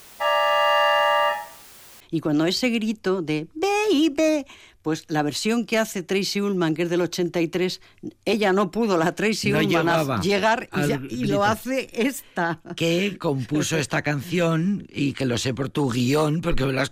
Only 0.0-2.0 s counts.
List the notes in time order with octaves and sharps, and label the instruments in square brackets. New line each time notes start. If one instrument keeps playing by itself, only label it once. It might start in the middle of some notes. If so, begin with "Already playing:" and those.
[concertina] D5 E5 G#5 A#5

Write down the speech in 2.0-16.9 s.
Y cuando ese grito de baby, Pues la versión que hace Tracy Ullman, que es del 83, ella no pudo, la Tracy No Ullman, llegar y, ya- lo hace esta. que compuso esta canción y que lo sé por tu guion, porque me lo has